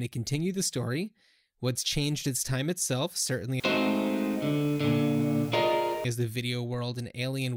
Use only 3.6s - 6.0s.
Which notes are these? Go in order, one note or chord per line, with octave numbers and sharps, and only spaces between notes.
G#3 A3 C4 D#4 F#4 C5
D3
A#2 D3
F4 G#4 A#4 D5 D#5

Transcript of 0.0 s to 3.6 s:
to continue the story. What's changed its time itself, certainly